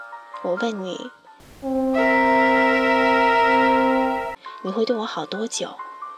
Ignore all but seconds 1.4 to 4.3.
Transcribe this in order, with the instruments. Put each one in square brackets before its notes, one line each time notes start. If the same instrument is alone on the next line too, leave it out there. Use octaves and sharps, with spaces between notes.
[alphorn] C4
[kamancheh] A#4 E5
[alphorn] C4